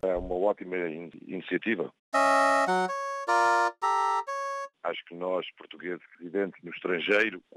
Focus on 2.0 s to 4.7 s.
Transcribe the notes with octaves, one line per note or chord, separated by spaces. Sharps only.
C#4 D#5 E5
F#3 F#5
C#5
F4 A#4 D5
G4 A4 A#5
C#5